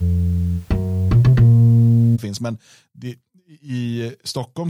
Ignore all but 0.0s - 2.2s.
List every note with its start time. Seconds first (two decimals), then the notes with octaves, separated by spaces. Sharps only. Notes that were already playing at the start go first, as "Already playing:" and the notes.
Already playing: F2
0.70 F#2
1.11 A#2
1.25 C3
1.37 A#2